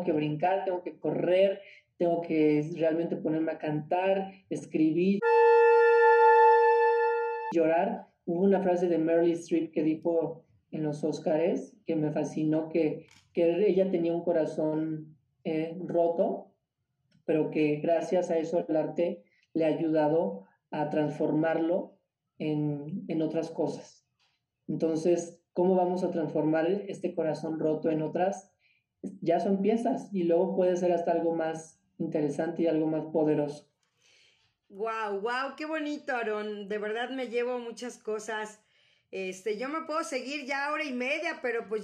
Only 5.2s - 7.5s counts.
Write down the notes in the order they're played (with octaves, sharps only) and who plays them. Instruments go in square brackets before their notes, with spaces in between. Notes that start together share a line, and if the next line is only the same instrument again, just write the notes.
[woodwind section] A#4 A5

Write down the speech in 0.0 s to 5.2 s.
que brincar, tengo que correr, tengo que realmente ponerme a cantar, escribir,